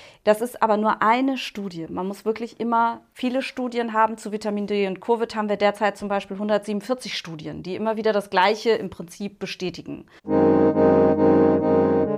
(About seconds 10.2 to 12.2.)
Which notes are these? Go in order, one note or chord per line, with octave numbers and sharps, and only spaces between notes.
F#2 D#3 G#3 C4 D#4
F#2 D#3 G#3 C4 D#4
F#2 D#3 G#3 C4 D#4
F#2 D#3 G#3 C4 D#4
D3 G#3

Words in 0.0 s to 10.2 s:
Das ist aber nur eine Studie. Man muss wirklich immer viele Studien haben zu Vitamin D und Covid haben wir derzeit zum Beispiel 147 Studien, die immer wieder das Gleiche im Prinzip bestätigen.